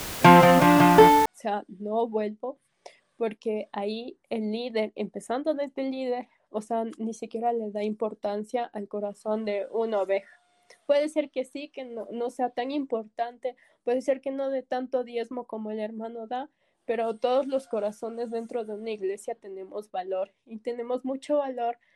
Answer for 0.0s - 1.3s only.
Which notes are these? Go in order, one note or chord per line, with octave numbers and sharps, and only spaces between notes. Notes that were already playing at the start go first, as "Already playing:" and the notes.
F3 C4
F3
F3 D4
F3
A4